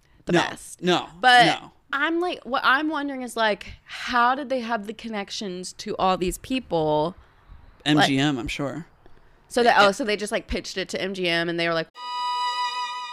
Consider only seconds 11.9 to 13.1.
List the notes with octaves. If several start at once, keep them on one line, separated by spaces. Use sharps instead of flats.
B5 D#6